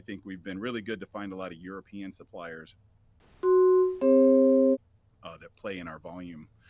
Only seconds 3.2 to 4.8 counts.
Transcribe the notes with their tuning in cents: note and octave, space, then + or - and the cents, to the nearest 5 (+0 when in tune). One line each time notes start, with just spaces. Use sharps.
F#4 +0 C6 +0
C4 +0 G4 +40 C5 +45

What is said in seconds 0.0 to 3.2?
i think we've been really good to find a lot of european suppliers